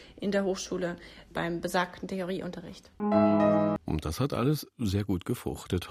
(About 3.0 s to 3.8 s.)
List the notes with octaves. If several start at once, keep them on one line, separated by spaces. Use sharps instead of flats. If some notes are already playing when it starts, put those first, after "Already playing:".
Already playing: G#3
G#2 E5
E3
D#5
E3